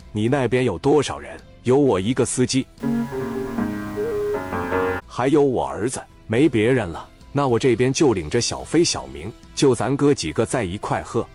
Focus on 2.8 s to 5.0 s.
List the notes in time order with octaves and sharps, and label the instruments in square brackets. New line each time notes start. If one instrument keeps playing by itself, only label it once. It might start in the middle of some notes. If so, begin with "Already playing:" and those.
[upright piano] C#3 [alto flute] A#3
[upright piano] C3
A#2
C3
A#2
G#2
[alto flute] G#4
A#4
G#4
[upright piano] F#2
F2
[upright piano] F#2 [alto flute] A#4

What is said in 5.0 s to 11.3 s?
还有我儿子，没别人了。那我这边就领着小飞、小明，就咱哥几个在一块喝。